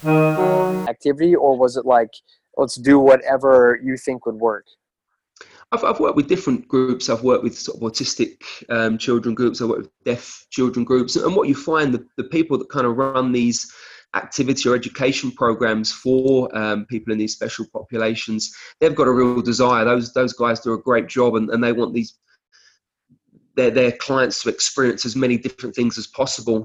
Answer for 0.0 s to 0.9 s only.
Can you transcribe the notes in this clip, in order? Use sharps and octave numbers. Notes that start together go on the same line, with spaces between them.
D#3
F#3